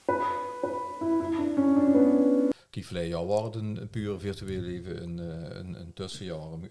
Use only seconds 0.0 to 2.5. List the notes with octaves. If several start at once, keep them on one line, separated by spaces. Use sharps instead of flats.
B4
B4
E4
E4
D4
C#4
D4
C#4
B3